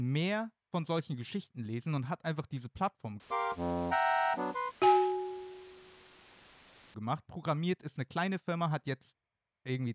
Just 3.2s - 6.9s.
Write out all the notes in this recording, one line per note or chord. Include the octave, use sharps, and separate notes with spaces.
G4 A#4 F5 C6 D6
F2
E5 F#5 G5 A#5
F#3 B3 D4
B4 C6
F#4 G#5